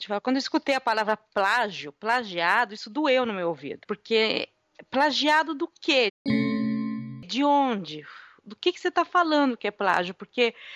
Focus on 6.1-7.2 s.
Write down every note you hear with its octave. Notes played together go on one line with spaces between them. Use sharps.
C3 A3 C#4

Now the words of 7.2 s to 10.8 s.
De onde? Do que, que você está falando que é plágio, porque